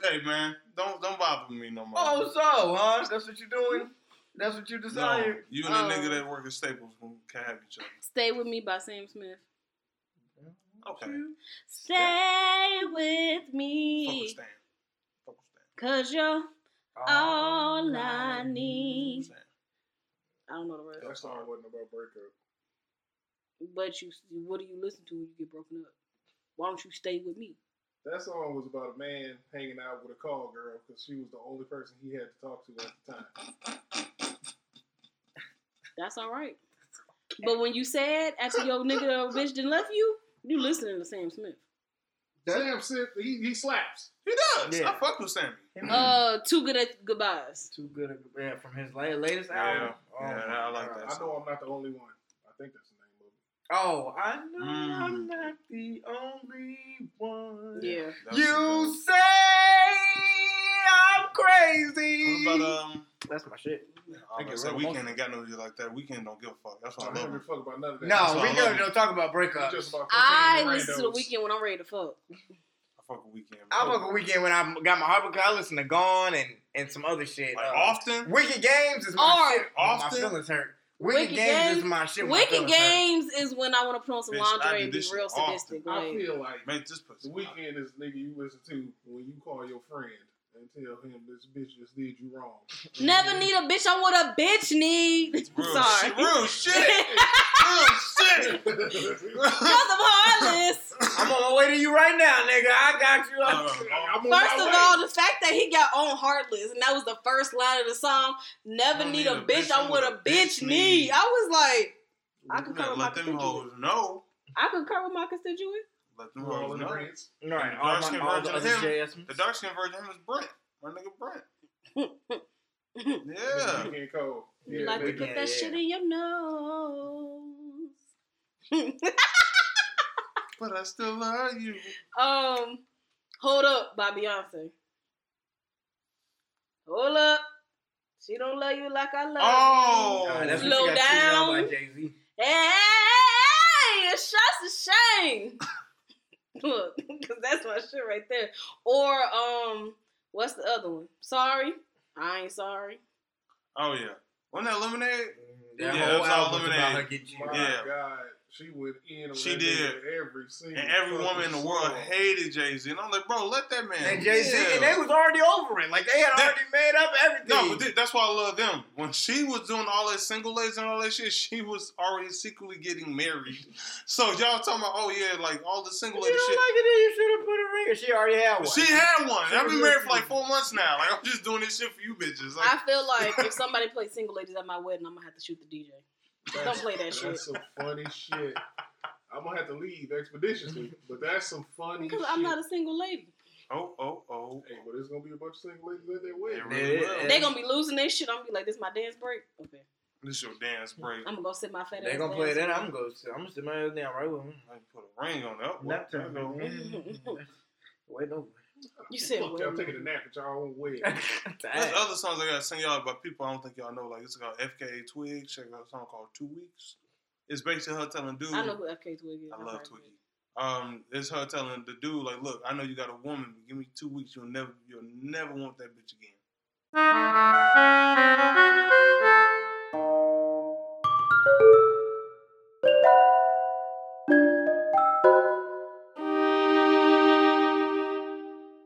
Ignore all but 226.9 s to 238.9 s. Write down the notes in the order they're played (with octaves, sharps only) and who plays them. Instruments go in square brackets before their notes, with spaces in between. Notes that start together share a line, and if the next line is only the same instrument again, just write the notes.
[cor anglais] D#4
A3
A3
F#5
C#4
C4
C#4
F#4
F#4
C5
A4
[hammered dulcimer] D#3
[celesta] D6
D6
F6
C#5
A4
E6
C5 D5 F7
C5 E5 F#5 B5 F#6
D4 F4 D5 G#6
D#5
G5 E6
F#4 C5 D#5 B5 F#6
[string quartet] D#4 G4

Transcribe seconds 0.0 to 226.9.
Hey man, don't don't bother me no more. Oh, so, huh? That's what you're doing? That's what you no, desire? you and Oh. the nigga that work at Staples can can have each other. Stay with me by Sam Smith. Okay. Stay with Fuck with me, Stan. Fuck with Stan. cause you're Oh, all I Fuck with need. I don't know the rest, that song wasn't about breakup. but you. What do you listen to when you get broken up? Why don't you stay with me? That song was about a man hanging out with a call girl because she was the only person he had to talk to at the time. That's all right. But when you sad after your nigga or bitch done left you, you listening to Sam Smith. Sam Smith, he, he slaps. He does. Yeah. I fuck with Sammy. Uh, too good at goodbyes. Too good at a yeah, from his la- latest Yeah. album. Oh, Yeah, I like God. that. I know I'm not the only one. I think that's the name of it. Oh, I know Mm. I'm not the only one. Yeah. That's You say I'm crazy. What about um? That's my shit. I get was say Weeknd emotional. ain't got no music like that. Weeknd don't give a fuck. That's why I I don't love give a fuck about none of that. No, why we I go love don't talk about It's breakups. just about I listen to the Weeknd when I'm ready to fuck. I fuck with Weeknd. I fuck a Weeknd when I got my heart because I listen to Gone and, and some other shit. Like Uh, often. Wicked Games is my Or- shit. Often? My feelings hurt. Wicked, Wicked Games, Games- is my shit. when Wicked feelings hurt. games is when I want to put on some Bitch, I lingerie and be real shit often. sadistic. I Like, feel like Make this pussy. the Weeknd is nigga you listen to when you call your friend and tell him this bitch just did you wrong. never need a bitch. I want a bitch need. Real Sorry. shit. Real shit. Real shit. Because I'm heartless. I'm on my way to you right now, nigga. I got you. Uh, I'm First of way. all, the fact that he got on Heartless and that was the first line of the song, never Don't need a bitch, I I'm want a bitch need. I was like, I You concur gotta with my let them constituent. hoes know. I concur with my constituent. Let them We're all in know. agreement. Right, The all, dark skin my, all version the of other him- JS. The dark skin version of him is Brent. My nigga Brent. Yeah. Yeah. Weeknd code. You like to nigga. put yeah, that yeah. shit in your nose. But I still love you. um, Hold Up by Beyonce. Hold up. She don't love you like I love Oh. Nah, that's Slow you got tweeted down. by Jay Z. you. Hey, it's just a shame. Look, because that's my shit right there. Or um, what's the other one? Sorry, I ain't sorry. Oh yeah. Wasn't that lemonade? That Yeah, whole it's all album's about lemonade. her getting. My Yeah. God, she went in on She did. every single And every woman in the fucking world hated Jay Z. And I'm like, bro, let that man. And Jay Z, and they was already over it. Like they had That- already made up everything. No, but th- that's why I love them. When she was doing all that single ladies and all that shit, she was already secretly getting married. So y'all talking about, oh yeah, like all the single If you lady don't shit. like it, then you should have put a ring. She already had one. She had one. She I've been married for like four months now. Like I'm just doing this shit for you bitches. Like I feel like if somebody plays single ladies at my wedding, I'm gonna have to shoot the DJ. Don't play that shit. That's some funny shit. I'm gonna have to leave expeditiously, but that's some funny Because. I'm not a single lady. oh oh oh. Hey, but there's gonna be a bunch of single ladies at that wedding. Yeah, really Yeah. will. They gonna be losing their shit. I'm gonna be like, this is my dance break. Okay, This your dance break. I'm gonna go sit my fat They ass gonna play down. that. I'm gonna go. sit- I'm gonna sit my ass down right with him. I can put a ring on it. Nap there time. you go. man. Wait no. You said Fuck y'all taking a nap at y'all own wedding. There's Dang. other songs I gotta sing y'all about people I don't think y'all know. Like it's called FKA Twig. Check out a song called Two Weeks. It's basically her telling dude. I know who FK Twig is. I I've love heard of Twiggy. Um, it's her telling the dude like, look, I know you got a woman, but give me two weeks. You'll never, you'll never want that bitch again.